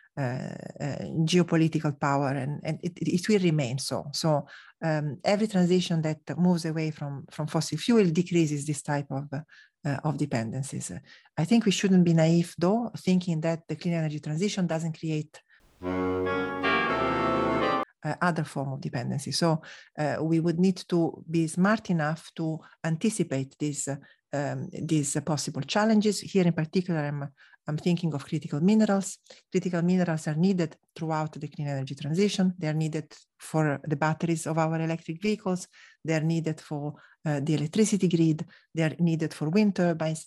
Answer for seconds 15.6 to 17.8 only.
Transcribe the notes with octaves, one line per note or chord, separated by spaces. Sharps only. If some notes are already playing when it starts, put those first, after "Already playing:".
F#2
G2 D3 A#3 C#4
E3 F#3 A3 A#3 F#4 G4
D#2 C3 E3 F3 C#4 A4
D#4 G4 G#4 C5 D5